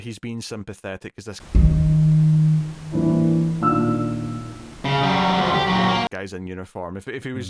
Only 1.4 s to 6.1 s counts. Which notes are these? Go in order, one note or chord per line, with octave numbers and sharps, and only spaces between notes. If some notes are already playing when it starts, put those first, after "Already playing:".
D#3
E3 A#3 C4 D4 E4
A#2 D#3 D4 F5 E6 F6
C#3
F#3 G3
D2 F3
G4
A#2 F#3
A#3